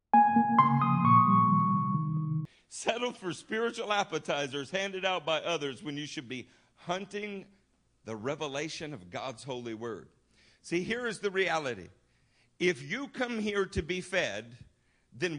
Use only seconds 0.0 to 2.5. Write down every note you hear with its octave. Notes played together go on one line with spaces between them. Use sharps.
A#3 G#5
A#3
C#3 C6
F3 D#6
A#2 C#6
G3
D#3
C3
D#3
D#3